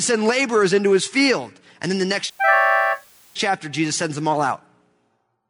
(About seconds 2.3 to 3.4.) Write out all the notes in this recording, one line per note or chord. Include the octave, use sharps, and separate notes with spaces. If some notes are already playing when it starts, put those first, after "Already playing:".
C#5 D5 E5 G5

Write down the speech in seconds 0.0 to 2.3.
send laborers into his field. And then the next